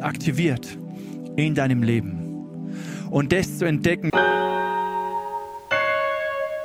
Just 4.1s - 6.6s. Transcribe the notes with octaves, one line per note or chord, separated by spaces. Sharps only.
F#3 G#4 A#5 F#6 G6
C#5 D#5 A5 F#6 C7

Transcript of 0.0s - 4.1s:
aktiviert in deinem Leben. Und das zu entdecken,